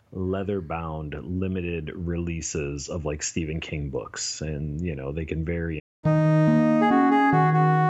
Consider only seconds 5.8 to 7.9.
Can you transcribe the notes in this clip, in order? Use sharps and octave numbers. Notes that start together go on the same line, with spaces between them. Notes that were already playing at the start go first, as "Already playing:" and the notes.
D#3 D#4
A#3
G#4
C#4 F#4
G#4
D#3 F#4
F#4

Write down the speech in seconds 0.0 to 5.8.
leather bound limited releases of like Stephen King books and you know they can vary